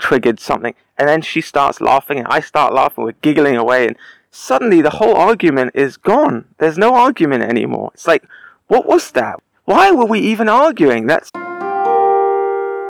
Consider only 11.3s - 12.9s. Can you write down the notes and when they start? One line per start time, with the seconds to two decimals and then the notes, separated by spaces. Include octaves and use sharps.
11.34 F4
11.61 G4
11.85 A#4